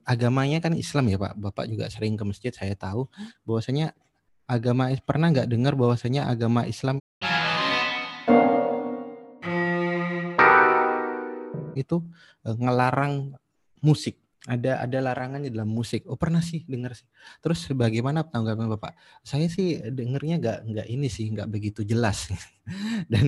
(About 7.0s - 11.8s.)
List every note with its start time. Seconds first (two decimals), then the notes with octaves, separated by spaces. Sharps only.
7.23 E3 F#3 F5 G#5 A5
7.43 D#5 A5
7.59 C#4 C6
7.71 B3
8.28 B3 C4 D4 A#4 C#5 F5
9.42 F3
10.38 B3 D#4 F#4 G4 A4 A#4